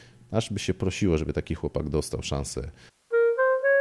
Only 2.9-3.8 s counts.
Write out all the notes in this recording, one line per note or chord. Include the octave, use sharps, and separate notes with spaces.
A#4
C5
C#5